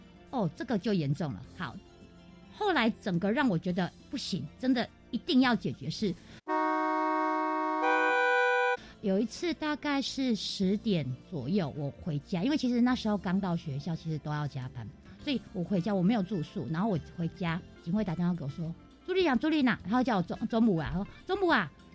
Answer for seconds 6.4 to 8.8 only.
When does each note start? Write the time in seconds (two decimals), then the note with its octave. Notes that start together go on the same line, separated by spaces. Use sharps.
6.48 D#4 F#4
7.82 B4 G5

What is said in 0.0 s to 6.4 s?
哦，这个就严重了。好，后来整个让我觉得不行，真的一定要解决是。